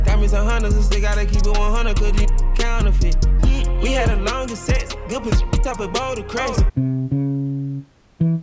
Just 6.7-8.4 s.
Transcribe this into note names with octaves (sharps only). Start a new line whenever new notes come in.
C3
C#3
E3